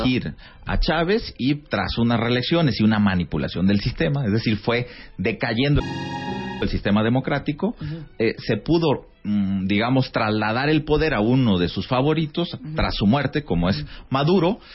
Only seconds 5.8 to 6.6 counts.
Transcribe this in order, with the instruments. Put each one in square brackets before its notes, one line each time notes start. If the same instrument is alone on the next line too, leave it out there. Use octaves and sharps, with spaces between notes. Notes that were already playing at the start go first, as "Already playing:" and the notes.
Already playing: [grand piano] G#1 F#2 C#3 E3 [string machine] G#5 A#5
[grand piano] B1 B2 G3 [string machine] G#5 A#5